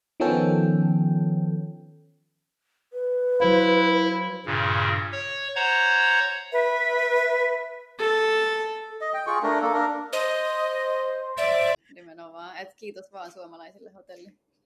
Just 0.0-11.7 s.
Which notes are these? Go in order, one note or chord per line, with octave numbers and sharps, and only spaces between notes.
D#3 F3 B3 C#4 A4 G5
B4
F#3 E4 C5 F5
G2 A#2 C#3
C#5
C5 C#5 F#5 A#5 G#6
B4 E5
A4
D#5
G5
F4 G#4 C#6
A3 D4 A#4
A#3 A4
D4 A#4
C5 D#5
D5 E5